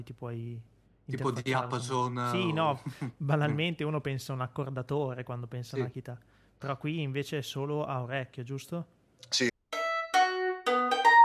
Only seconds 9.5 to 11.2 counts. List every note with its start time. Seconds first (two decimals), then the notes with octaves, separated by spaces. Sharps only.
9.73 E5
10.14 F#4
10.67 B3
10.91 G5
11.05 A#5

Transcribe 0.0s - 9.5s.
ti puoi tipo di Amazon. Sì, no, banalmente uno pensa a un accordatore quando pensa sì. a una chitarra, però qui invece è solo a orecchio, giusto? Sì,